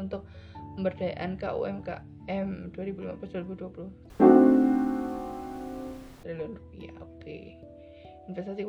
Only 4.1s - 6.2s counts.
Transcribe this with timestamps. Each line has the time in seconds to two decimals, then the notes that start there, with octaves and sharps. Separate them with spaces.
4.19 A3 C4 D4 D#4 F#4